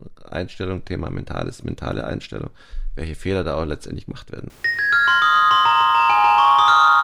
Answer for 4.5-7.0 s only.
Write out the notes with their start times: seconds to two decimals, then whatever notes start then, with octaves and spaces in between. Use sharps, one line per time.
4.64 A#6
4.79 G#6
4.93 F6
5.08 C6
5.22 D#6
5.51 C6
5.65 A#5
5.80 C6
5.95 A#5
6.10 G#5
6.24 A#5
6.38 C#6
6.59 D#6
6.68 F6